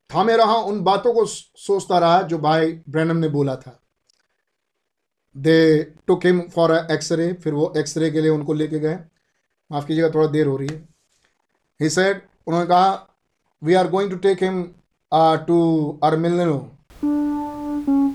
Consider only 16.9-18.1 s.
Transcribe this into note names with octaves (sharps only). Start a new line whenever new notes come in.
D4
C#4